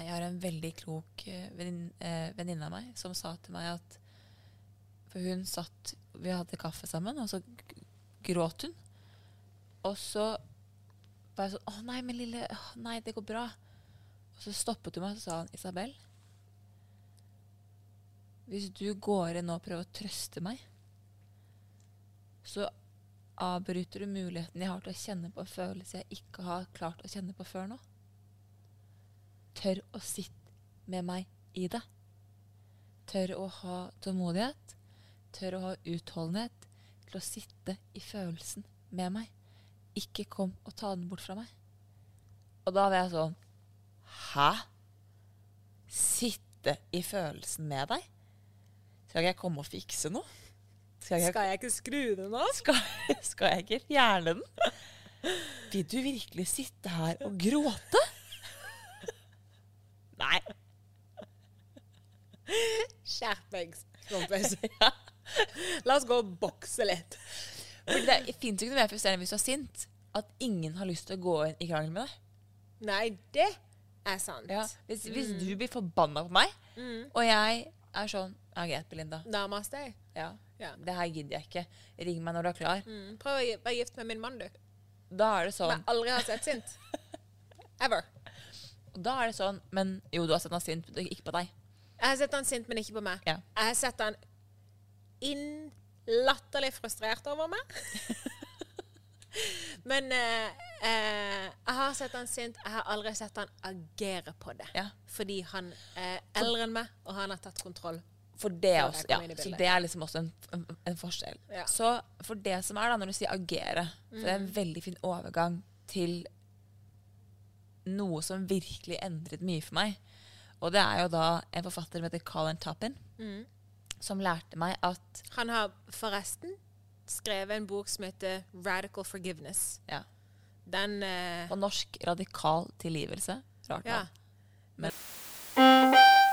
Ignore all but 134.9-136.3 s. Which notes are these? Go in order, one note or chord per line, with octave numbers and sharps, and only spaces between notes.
C4
G5